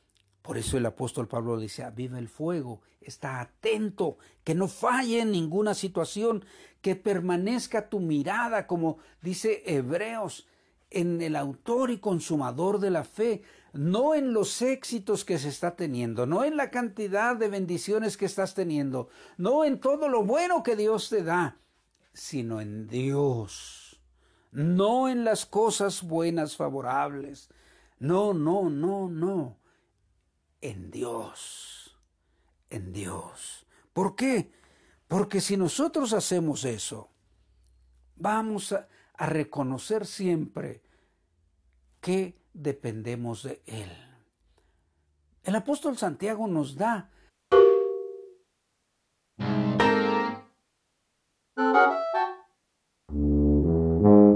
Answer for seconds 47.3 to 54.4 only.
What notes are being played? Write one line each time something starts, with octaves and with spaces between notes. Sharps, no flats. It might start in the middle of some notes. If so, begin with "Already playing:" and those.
F#4 G4 A#4 B4 F5 C#6
C2 G#2
A#3 C4 A4 A#4 G5
C4 A4 F#6
C#4 F#4 G#4 A#4 F#5 F#6
E5
F#4 G5 A5
D2
E2
G#2